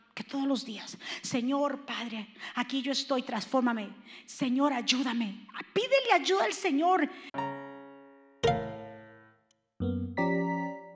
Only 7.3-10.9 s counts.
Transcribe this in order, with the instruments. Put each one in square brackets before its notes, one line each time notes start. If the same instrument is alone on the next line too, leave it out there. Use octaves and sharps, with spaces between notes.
[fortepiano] C#3 A#5
[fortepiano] A2 [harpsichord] A#4 F5
[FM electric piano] F#2 A#3 B3
F3 C#4 G4 D5 A#5 B6